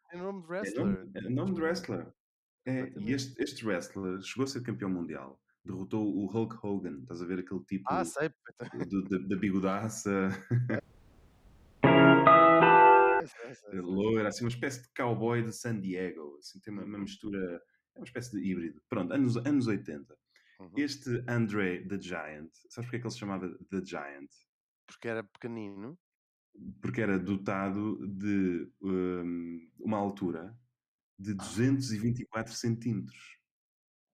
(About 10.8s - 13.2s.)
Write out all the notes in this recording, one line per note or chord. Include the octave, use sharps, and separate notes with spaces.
C#3 F3 E4 A#4
E3 E5 D#6
F4 G4 B4 A5 B5